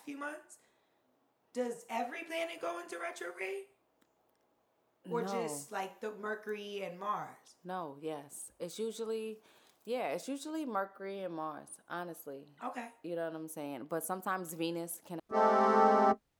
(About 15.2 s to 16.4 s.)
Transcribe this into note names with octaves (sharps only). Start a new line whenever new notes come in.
G#3 A3 C4 G4 A4